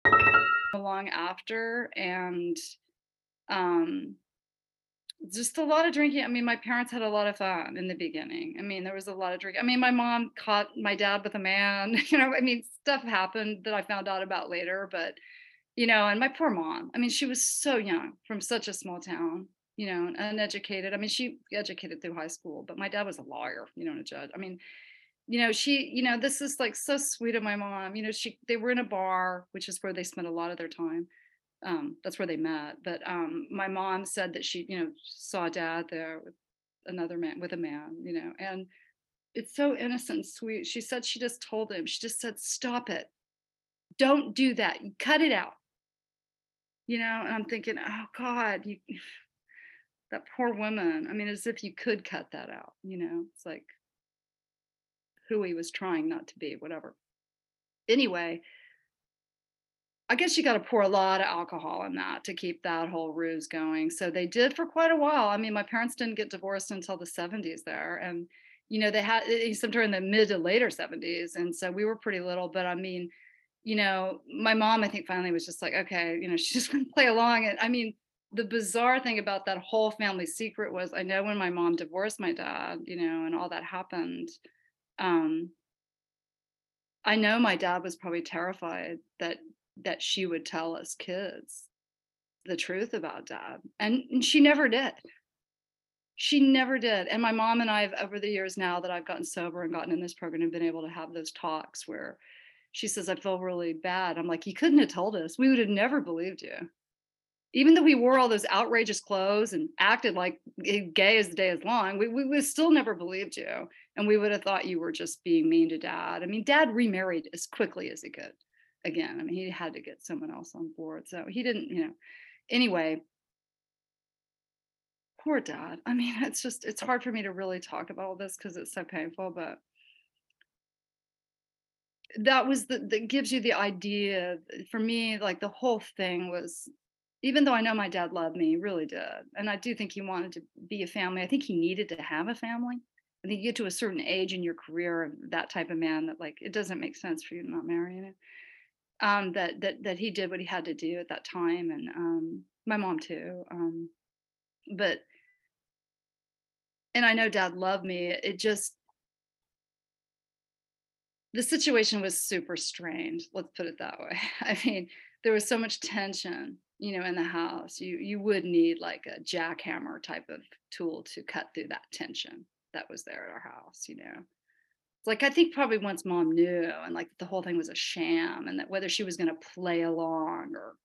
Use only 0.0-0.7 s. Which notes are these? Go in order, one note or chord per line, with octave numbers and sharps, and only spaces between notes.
A#6
E6
E7
A#6
F6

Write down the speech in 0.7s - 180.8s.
along after, and um, just a lot of drinking. I mean, my parents had a lot of fun in the beginning. I mean, there was a lot of drinking. I mean, my mom caught my dad with a man. You know, I mean, stuff happened that I found out about later, but you know, and my poor mom. I mean, she was so young from such a small town you know, uneducated. I mean, she educated through high school, but my dad was a lawyer, you know, and a judge. I mean, you know, she, you know, this is like so sweet of my mom. You know, she they were in a bar, which is where they spent a lot of their time. Um, that's where they met. But um, my mom said that she, you know, saw dad there with another man, with a man, you know, and it's so innocent and sweet. She said she just told him, she just said, stop it. Don't do that. Cut it out. You know, and I'm thinking, oh God, you that poor woman. I mean, as if you could cut that out, you know, it's like who he was trying not to be, whatever. Anyway, I guess you got to pour a lot of alcohol in that to keep that whole ruse going. So they did for quite a while. I mean, my parents didn't get divorced until the 70s there. And, you know, they had sometime in the mid to later 70s. And so we were pretty little, but I mean, you know, my mom, I think finally was just like, okay, you know, she's just going to play along. And I mean, the bizarre thing about that whole family secret was I know when my mom divorced my dad, you know, and all that happened, um, I know my dad was probably terrified that that she would tell us kids the truth about dad. And, and she never did. She never did. And my mom and I have over the years now that I've gotten sober and gotten in this program and been able to have those talks where she says, I feel really bad. I'm like, you couldn't have told us. We would have never believed you even though we wore all those outrageous clothes and acted like gay as the day is long, we, we, we still never believed you. And we would have thought you were just being mean to dad. I mean, dad remarried as quickly as he could. Again, I mean, he had to get someone else on board. So he didn't, you know. Anyway, poor dad. I mean, it's just, it's hard for me to really talk about all this because it's so painful, but that was the that gives you the idea for me like the whole thing was even though I know my dad loved me, really did. And I do think he wanted to be a family. I think he needed to have a family. I think you get to a certain age in your career, of that type of man that like it doesn't make sense for you to not marry him. Um, that that that he did what he had to do at that time, and um, my mom too. Um, but and I know dad loved me. It just the situation was super strained. Let's put it that way. I mean, there was so much tension you know in the house you you would need like a jackhammer type of tool to cut through that tension that was there at our house you know like i think probably once mom knew and like the whole thing was a sham and that whether she was going to play along or